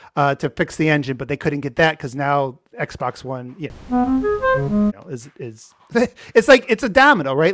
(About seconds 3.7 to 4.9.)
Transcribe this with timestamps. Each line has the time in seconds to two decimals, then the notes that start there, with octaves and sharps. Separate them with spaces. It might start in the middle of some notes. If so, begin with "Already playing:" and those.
3.91 B3
4.06 C4
4.22 G#4
4.41 C5
4.56 C#3
4.68 G#3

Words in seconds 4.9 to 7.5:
know, is is it's like it's a domino, right?